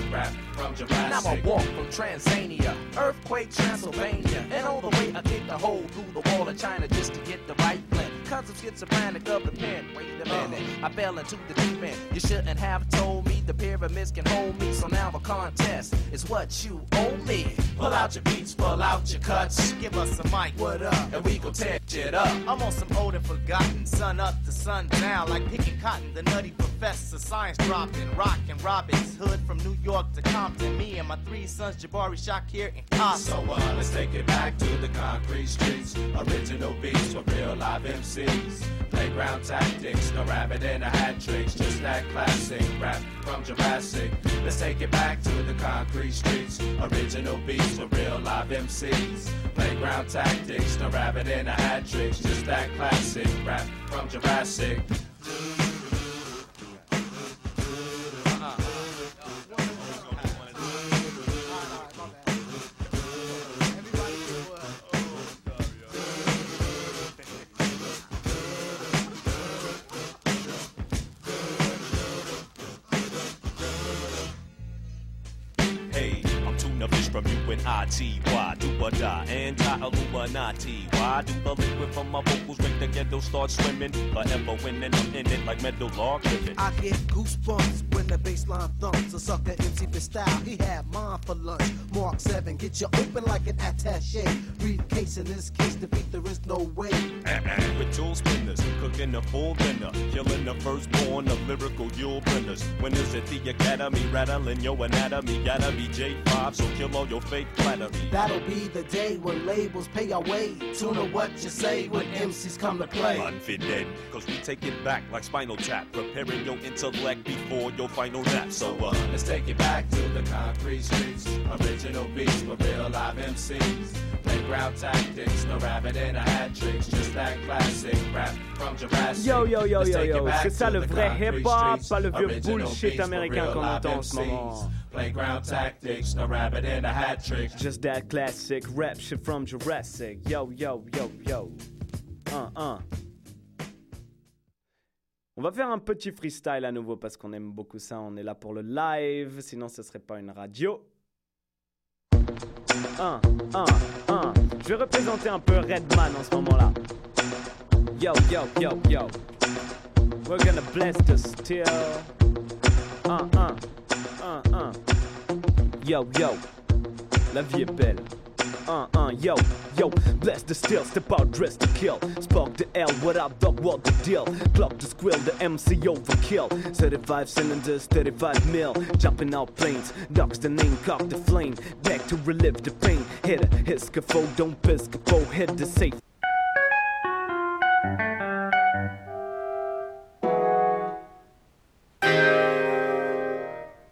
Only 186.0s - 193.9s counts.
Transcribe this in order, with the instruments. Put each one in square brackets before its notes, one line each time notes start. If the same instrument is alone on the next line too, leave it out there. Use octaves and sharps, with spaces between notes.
[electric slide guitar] F#5
C#5
G#5
F#4
F4
F#5
G2
A3
G3
F#5
G2
[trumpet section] G4 E5 F5
[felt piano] E3 F#3 E4 [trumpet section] F#4 G#4 D#5 [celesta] B4 [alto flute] F#5
[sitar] A#2 D#3 [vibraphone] C4 G#4 C5 [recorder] G4 [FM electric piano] G5 G6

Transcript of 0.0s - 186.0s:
rap from Now I Jurassic. walk from Transania, earthquake Transylvania, and all the way I kick the hole through the wall of China just to get the right blend. Cause I'm schizophrenic of the pen. Wait a minute, I fell into the deep end. You shouldn't have told me the pyramids can hold me. So now the contest is what you owe me. Pull out your beats, pull out your cuts. Give us a mic, what up? And we gon' tear shit up. I'm on some old and forgotten, sun up to sun down, like picking cotton. The nutty professor, science dropping, rockin' Robin's Hood from New York to Compton. Me and my three sons, Jabari, Shakir, and Casa. So uh, let's take it back to the concrete streets. Original beats with real live MCs. Playground tactics, no rabbit in a hat tricks. Just that classic rap from Jurassic. Let's take it back to the concrete streets. Original beats with real live MCs. Playground tactics, no rabbit in a hat tricks. Just that classic rap from Jurassic. UNIT. Why do die? Anti-Illuminati. Why do the liquid from my vocals make the ghetto start swimming? Forever winning, I'm in it like metal log. I get goosebumps when the baseline thumps. A sucker MC for style, he had mine for lunch. Mark 7, get you open like an attache. Briefcase in this case, defeat there is no way. Uh-uh. With tool spinners, cooking a full dinner, killing the firstborn of lyrical Yule winners. Winners at the academy, rattling your anatomy. Gotta be J5, so kill all your fake flattery. That'll be the day when labels pay our way. Tune to what you say when MCs come to play. Unfit dead, cause we take it back like Spinal Tap, preparing your intellect before your final nap. So uh, let's take it back to the concrete streets. Original beats with real live MCs. Playground tactics, no rabbit and a hat tricks. Just that classic rap from Jurassic. Yo yo yo yo yo, c'est ça le vrai hip-hop, pas le vieux bullshit américain qu'on entend en ce moment. Playground tactics, no rabbit and a hat trick. Just that classic rap shit from Jurassic. Yo, yo, yo, yo. Un, un. On va faire un petit freestyle à nouveau parce qu'on aime beaucoup ça. On est là pour le live, sinon ce serait pas une radio. 1, 1, 1. Je vais représenter un peu Redman en ce moment-là. Yo, yo, yo, yo. We're gonna bless the still. 1, 1, 1, 1. Yo, yo. La vie est belle. Uh, uh, yo, yo. Bless the steel, step out, dress to kill. Spark the L, what up, dog, what the deal? Clock the squill, the MC overkill. 35 cylinders, 35 mil. Jumping out planes, ducks the name, cock the flame. Back to relive the pain. Hit a hit scaffold, don't piscopo. Hit the safe